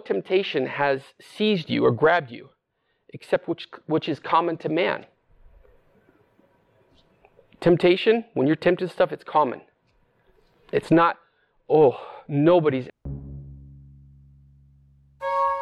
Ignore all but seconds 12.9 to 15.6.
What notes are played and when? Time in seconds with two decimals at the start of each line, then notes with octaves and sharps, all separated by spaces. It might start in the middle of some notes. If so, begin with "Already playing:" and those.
13.05 C#2
15.22 C#5 A#5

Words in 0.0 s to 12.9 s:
temptation has seized you or grabbed you, except which, which is common to man. Temptation, when you're tempted stuff, it's common. It's not, oh, nobody's